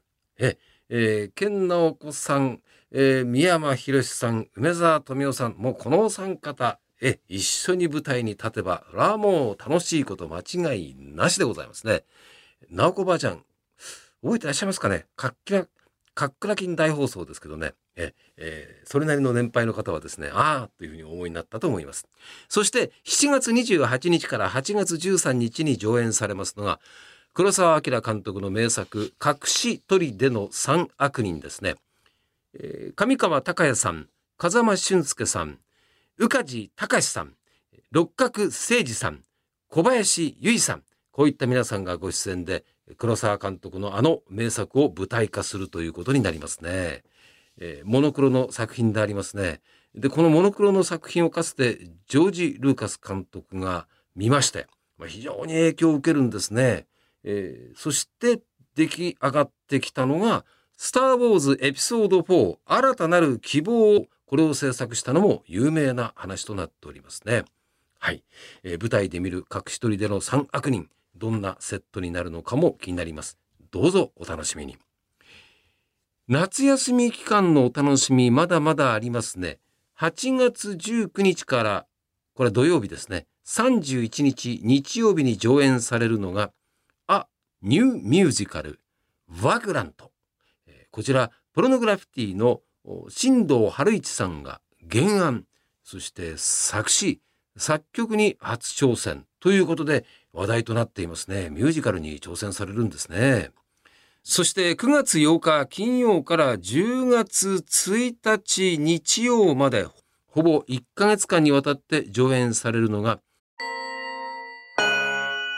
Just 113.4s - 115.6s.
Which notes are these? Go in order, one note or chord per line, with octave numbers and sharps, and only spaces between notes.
A#3 C4 A#5 B6
C#3 G#3 F#6 D#7 F#7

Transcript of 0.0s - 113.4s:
え、えー、健直子さん、えー、宮山博さん、梅沢富美男さん、もうこのお三方、え、一緒に舞台に立てば、それはもう楽しいこと間違いなしでございますね。直子ばあちゃん、覚えてらっしゃいますかね？かっきら、かっくら金大放送ですけどね。え、えー、それなりの年配の方はですね、ああ、というふうに思いになったと思います。そして、7月28日から8月13日に上演されますのが、黒澤明監督の名作、隠し鳥での三悪人ですね。えー、上川隆也さん、風間俊介さん、宇梶隆さん、六角誠二さん、小林由衣さん、こういった皆さんがご出演で、黒沢監督のあの名作を舞台化するということになりますね。えー、モノクロの作品でありますね。で、このモノクロの作品をかつてジョージ・ルーカス監督が見まして、まあ、非常に影響を受けるんですね。えー、そして出来上がってきたのが、スター・ウォーズエピソード4新たなる希望をこれを制作したのも有名な話となっておりますね。はい。えー、舞台で見る隠し撮りでの三悪人、どんなセットになるのかも気になります。どうぞお楽しみに。夏休み期間のお楽しみ、まだまだありますね。8月19日から、これ土曜日ですね。31日日曜日に上演されるのが、ニューミュージカル、ワグラント。こちら、ポルノグラフィティの新藤春一さんが原案、そして作詞、作曲に初挑戦ということで話題となっていますね。ミュージカルに挑戦されるんですね。そして9月8日金曜から10月1日日曜まで ほぼ1ヶ月間にわたって上演されるのが